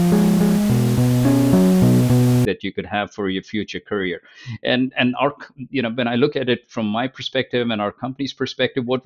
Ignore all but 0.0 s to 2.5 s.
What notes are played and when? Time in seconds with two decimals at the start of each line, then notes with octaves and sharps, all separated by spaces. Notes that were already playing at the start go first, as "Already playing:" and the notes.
Already playing: F3
0.12 G#3
0.41 G#3
0.69 B2
0.98 B2
1.25 C#4
1.53 F#3
1.82 B2
2.10 B2